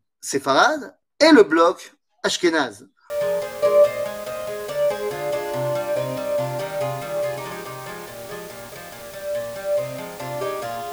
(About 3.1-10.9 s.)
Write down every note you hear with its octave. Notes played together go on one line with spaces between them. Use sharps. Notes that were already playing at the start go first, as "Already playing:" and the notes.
Already playing: A#4 D5
F3 G#3
A#2 G#4 C5
F3 G#3 A#4 D5
A#2 C5 D#5
G#3
A#2 C5 D#5
G#3
D3 A#4 D5
G#3 G#4 C5
D3 F4 G#4
G#3 D4 F4
C3
G3
C3 C4 D#4
G3
C3 D4 F4
D#3 G3 D#4 G4
C3 F4 G#4
D#3 G3
C3 F4 G#4
D#4 G4
F3 G#3
D#4 G4
C3 D#4 G4
F3 G#3
A#2
F3 G#3
A#2
G#3
F3
A#2
G3
A#2
G3
C3 C4 D#4
F3 G#3
C3 D4 F4
F3 G#3 D#4 G4
A#2 F4 G#4